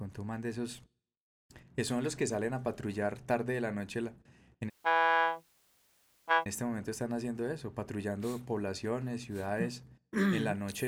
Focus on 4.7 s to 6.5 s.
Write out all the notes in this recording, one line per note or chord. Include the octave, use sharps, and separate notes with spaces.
E3
E3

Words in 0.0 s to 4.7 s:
Entonces, un man de esos, esos son los que salen a patrullar tarde de la noche. En